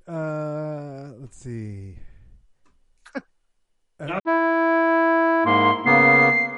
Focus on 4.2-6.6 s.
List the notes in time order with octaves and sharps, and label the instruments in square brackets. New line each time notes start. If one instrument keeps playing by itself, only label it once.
[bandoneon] E4
[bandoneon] G#2 A#3 [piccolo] C6
[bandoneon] C#3 A#3 B3 [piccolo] C7